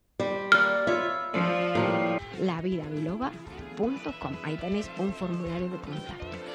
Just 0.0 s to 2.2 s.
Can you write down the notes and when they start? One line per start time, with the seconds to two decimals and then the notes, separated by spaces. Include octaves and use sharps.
0.20 G3 C5
0.52 A#3 D5 F6
0.87 F4 B4 C#5 E5
1.34 F3 D5
1.75 A2 G3 A#3 F5